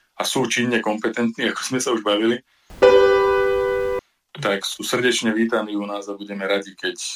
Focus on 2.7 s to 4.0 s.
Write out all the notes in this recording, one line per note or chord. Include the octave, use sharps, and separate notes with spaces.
G4 B4